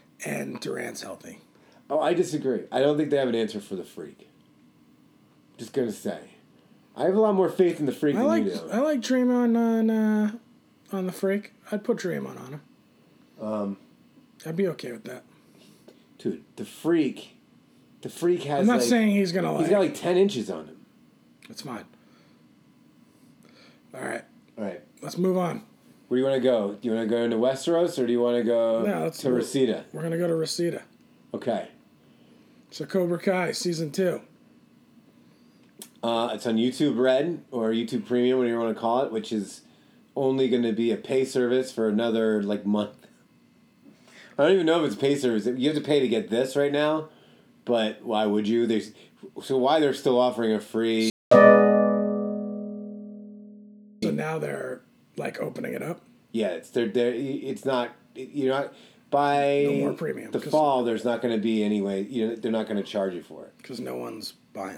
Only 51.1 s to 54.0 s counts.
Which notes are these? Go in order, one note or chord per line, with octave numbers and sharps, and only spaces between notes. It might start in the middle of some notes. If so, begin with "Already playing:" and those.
G#3 B3 B4 D5 D#5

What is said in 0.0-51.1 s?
and Durant's healthy. Oh, I disagree. I don't think they have an answer for the freak. Just gonna say, I have a lot more faith in the freak I than like you do. I like Draymond on uh, on the freak. I'd put Draymond on him. Um, I'd be okay with that. Dude, the freak, the freak has. I'm not like, saying he's gonna like. he's got like ten inches on him. it's fine. All right, All right, let's move on. where do you want to go? Do you want to go into Westeros or do you want to go No, to Reseda? We're gonna go to Reseda. Okay, So Cobra Kai season two. uh, it's on YouTube Red or YouTube Premium, whatever you want to call it, which is only going to be a pay service for another like month. I don't even know if it's pay service. You have to pay to get this right now, but why would you? There's so why they're still offering a free.